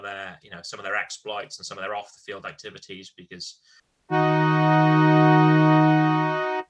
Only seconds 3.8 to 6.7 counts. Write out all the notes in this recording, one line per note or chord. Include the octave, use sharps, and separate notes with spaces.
D#3 D#4 F#4